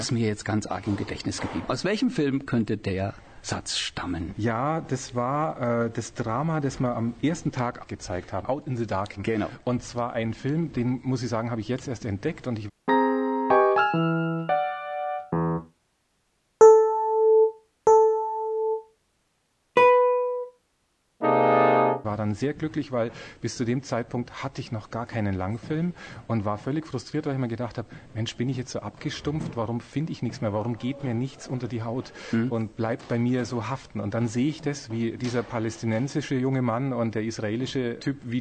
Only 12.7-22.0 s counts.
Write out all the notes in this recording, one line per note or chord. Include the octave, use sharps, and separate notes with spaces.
C4 G#4 A#5 A#6
G4 B4 D#5 G5 G#5 C#6
G#5 E6 F6
E3
D5 F#5
E2
A4
A4
B4
C3 A#3 D4 D#4 G#4 A4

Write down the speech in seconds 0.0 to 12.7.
ist mir jetzt ganz arg im Gedächtnis geblieben. Aus welchem Film könnte der Satz stammen? Ja, das war äh, das Drama, das wir am ersten Tag gezeigt haben, Out in the Dark. Genau. Und zwar ein Film, den muss ich sagen, habe ich jetzt erst entdeckt und ich